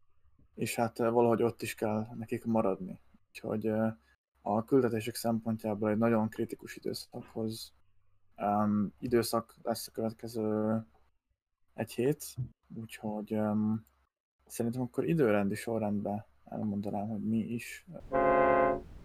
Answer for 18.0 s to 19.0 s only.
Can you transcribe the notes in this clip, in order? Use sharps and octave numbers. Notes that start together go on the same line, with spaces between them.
D2 C#3 C5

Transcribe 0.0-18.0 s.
és hát uh, valahogy ott is kell nekik maradni. Úgyhogy uh, a küldetések szempontjából egy nagyon kritikus időszakhoz um, időszak lesz a következő egy hét, úgyhogy um, Szerintem akkor időrendi sorrendben elmondanám, hogy mi is